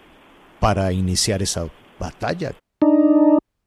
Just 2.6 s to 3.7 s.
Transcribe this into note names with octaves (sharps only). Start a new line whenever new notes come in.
D4 D#4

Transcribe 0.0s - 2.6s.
para iniciar esa batalla.